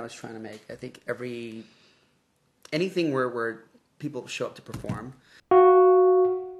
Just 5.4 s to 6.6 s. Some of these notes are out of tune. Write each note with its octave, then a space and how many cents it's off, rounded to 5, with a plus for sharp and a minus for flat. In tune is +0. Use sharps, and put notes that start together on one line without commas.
F#4 +0 F5 -5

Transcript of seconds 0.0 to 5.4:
I was trying to make. I think every anything where where people show up to perform,